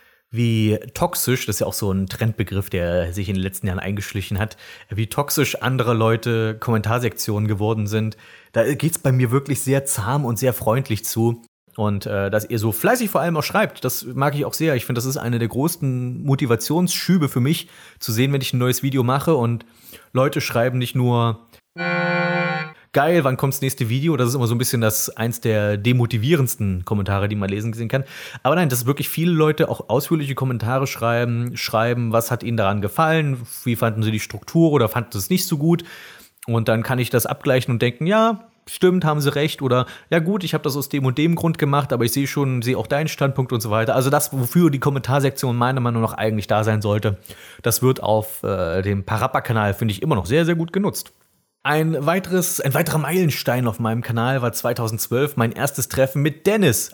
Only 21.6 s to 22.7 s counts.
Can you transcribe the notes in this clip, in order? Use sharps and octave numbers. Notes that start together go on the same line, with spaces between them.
D#3 F3 G5 F#6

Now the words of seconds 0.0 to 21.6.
wie toxisch, das ist ja auch so ein Trendbegriff, der sich in den letzten Jahren eingeschlichen hat, wie toxisch andere Leute Kommentarsektionen geworden sind, da geht's bei mir wirklich sehr zahm und sehr freundlich zu. Und äh, dass ihr so fleißig vor allem auch schreibt, das mag ich auch sehr. Ich finde, das ist eine der größten Motivationsschübe für mich, zu sehen, wenn ich ein neues Video mache und Leute schreiben nicht nur